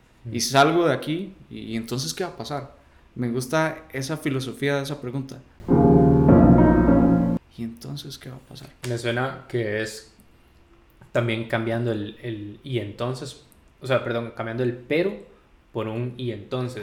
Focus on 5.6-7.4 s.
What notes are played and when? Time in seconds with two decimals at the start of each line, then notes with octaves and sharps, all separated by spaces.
5.68 D#2 C#3 F3
6.28 B1 A#2 F3 C#4
6.58 D#4
6.87 A#2 F3 C#4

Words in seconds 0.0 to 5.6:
Y salgo de aquí, y, entonces qué va a pasar? Me gusta esa filosofía de esa pregunta.